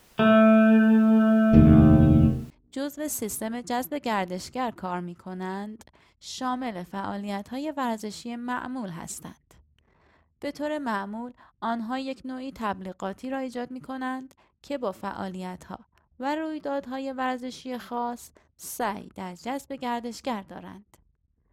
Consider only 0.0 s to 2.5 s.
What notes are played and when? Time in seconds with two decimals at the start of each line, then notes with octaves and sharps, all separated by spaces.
0.19 A3
1.53 F1 D#2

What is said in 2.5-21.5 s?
جزو سیستم جذب گردشگر کار می کنند شامل فعالیت های ورزشی معمول هستند. به طور معمول آنها یک نوعی تبلیغاتی را ایجاد می کنند که با فعالیت ها و رویدادهای ورزشی خاص سعی در جذب گردشگر دارند.